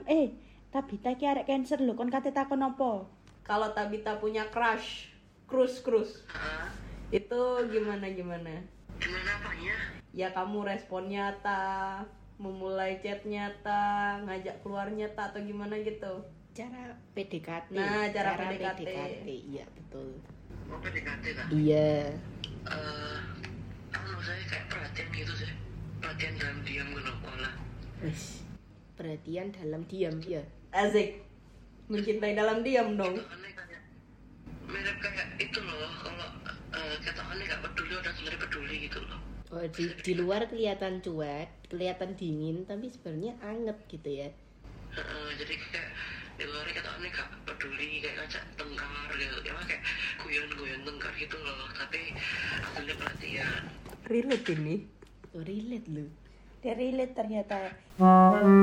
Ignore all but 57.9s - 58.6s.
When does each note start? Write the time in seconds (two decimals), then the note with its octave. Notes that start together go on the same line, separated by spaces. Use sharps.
57.98 F#3
58.30 G#3
58.42 G3